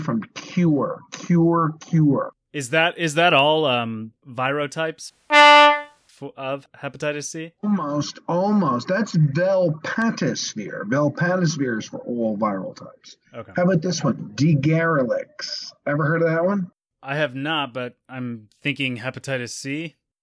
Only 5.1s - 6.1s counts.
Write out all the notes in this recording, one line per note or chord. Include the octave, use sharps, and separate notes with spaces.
D4